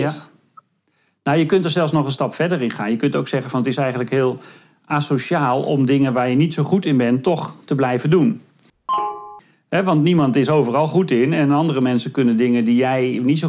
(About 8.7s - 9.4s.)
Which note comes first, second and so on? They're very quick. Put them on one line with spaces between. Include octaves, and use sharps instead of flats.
C6 G#5 G#4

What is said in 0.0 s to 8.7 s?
Ja. Nou, je kunt er zelfs nog een stap verder in gaan. Je kunt ook zeggen van het is eigenlijk heel asociaal om dingen waar je niet zo goed in bent toch te blijven doen.